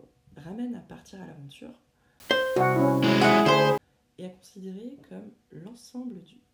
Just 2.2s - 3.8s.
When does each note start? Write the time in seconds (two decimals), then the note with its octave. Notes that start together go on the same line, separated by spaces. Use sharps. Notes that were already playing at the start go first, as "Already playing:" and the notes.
2.31 C5
2.56 C2 F#4 F#5
2.76 C#4 E4
3.04 F#3 G#3 E4
3.21 E4 G#4 F#5
3.46 D2 C5 C6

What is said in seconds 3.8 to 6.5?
et à considérer comme l'ensemble du.